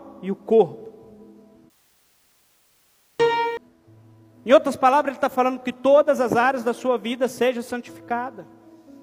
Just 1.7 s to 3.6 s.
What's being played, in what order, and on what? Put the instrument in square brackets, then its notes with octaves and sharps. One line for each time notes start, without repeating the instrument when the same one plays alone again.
[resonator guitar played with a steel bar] A#4